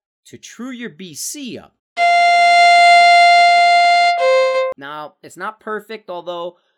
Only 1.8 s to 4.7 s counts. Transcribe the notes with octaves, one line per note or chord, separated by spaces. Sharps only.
F5
C5